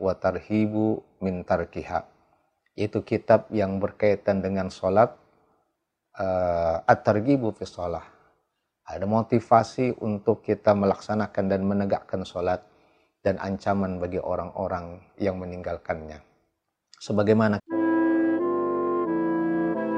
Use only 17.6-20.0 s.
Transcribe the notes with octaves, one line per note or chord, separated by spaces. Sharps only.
A2 F3 C4 E4
G2 D3 A3 C4 F4
F2 D3 F3 A#3 E4
C3 E3 A3 E4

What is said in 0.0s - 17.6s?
wa Tarhibu min tarkiha yaitu kitab yang berkaitan dengan sholat uh, at-targhibu fi sholah ada motivasi untuk kita melaksanakan dan menegakkan sholat dan ancaman bagi orang-orang yang meninggalkannya. Sebagaimana